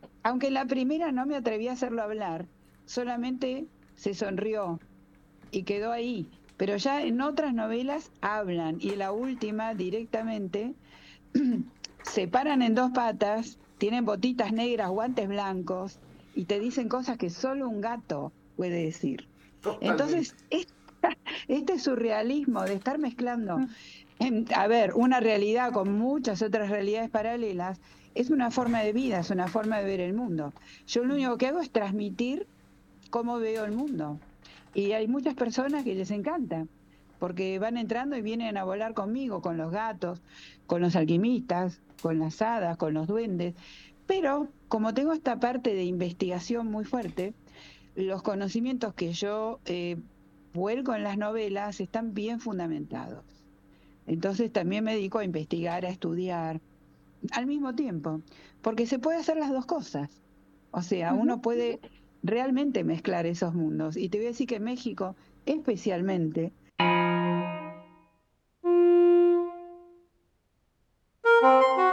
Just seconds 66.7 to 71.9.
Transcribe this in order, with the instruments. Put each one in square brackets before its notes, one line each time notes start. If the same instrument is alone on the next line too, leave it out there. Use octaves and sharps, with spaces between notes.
[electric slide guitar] F3 [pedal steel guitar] D#4 G#5 B5
[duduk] F4
[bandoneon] A#4
C4
C6
F#4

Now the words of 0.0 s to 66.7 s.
aunque la primera no me atreví a hacerlo hablar, solamente se sonrió y quedó ahí. Pero ya en otras novelas hablan y en la última directamente se paran en dos patas, tienen botitas negras, guantes blancos y te dicen cosas que solo un gato puede decir. Entonces, este surrealismo de estar mezclando, a ver, una realidad con muchas otras realidades paralelas, es una forma de vida, es una forma de ver el mundo. Yo lo único que hago es transmitir cómo veo el mundo. Y hay muchas personas que les encanta, porque van entrando y vienen a volar conmigo, con los gatos, con los alquimistas, con las hadas, con los duendes. Pero como tengo esta parte de investigación muy fuerte, los conocimientos que yo eh, vuelco en las novelas están bien fundamentados. Entonces también me dedico a investigar, a estudiar, al mismo tiempo, porque se puede hacer las dos cosas. O sea, uno puede realmente mezclar esos mundos. Y te voy a decir que México, especialmente,